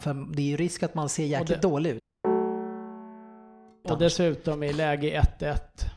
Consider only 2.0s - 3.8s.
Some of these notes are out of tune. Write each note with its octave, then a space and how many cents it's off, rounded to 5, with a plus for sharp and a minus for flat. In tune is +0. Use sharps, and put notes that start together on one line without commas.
F#3 +30 A3 +0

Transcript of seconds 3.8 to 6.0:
Och annars. dessutom i läge 1-1,